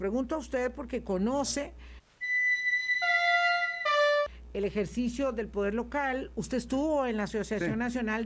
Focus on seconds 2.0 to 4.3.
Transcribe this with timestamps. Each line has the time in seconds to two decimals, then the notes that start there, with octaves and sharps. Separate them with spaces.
2.21 B6
3.03 F5
3.86 D5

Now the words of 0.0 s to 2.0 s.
pregunto a usted porque conoce